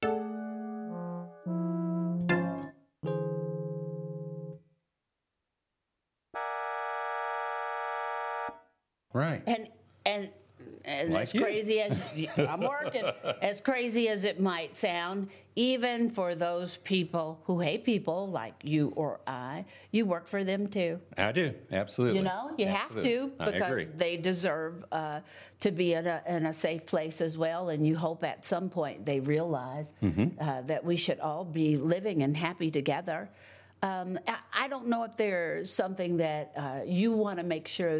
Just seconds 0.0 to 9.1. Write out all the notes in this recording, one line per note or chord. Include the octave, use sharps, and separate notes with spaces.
A3 G#4 A4 D5 F#5
F3
F3 E4
G#1 C#4 F4 C5 A5 A6
D3 E3 G#4 C5
A#4 D5 E5 F#5 G#5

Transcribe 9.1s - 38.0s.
Right. And and and Like as you. crazy as I'm working, as crazy as it might sound, even for those people who hate people like you or I, you work for them too. I do. Absolutely. You know, you have to because they deserve uh, to be in a, in a safe place as well. And you hope at some point they realize Mm-hmm. uh, that we should all be living and happy together. Um, I, I don't know if there's something that uh, you want to make sure